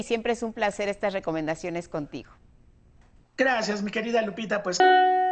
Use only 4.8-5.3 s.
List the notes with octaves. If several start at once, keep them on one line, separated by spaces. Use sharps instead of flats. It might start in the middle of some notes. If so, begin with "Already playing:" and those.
Already playing: F#4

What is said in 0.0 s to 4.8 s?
siempre es un placer estas recomendaciones contigo. Gracias, mi querida Lupita. Pues